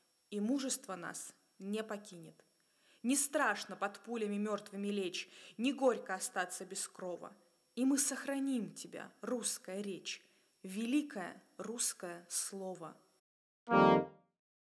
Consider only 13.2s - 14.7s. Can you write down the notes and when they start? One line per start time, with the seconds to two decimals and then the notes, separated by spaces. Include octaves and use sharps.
13.70 F2 D#3 G3 A#3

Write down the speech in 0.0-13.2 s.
и мужество нас не покинет. Не страшно под пулями мертвыми лечь, Не горько остаться без крова. И мы сохраним тебя, русская речь, Великое русское слово.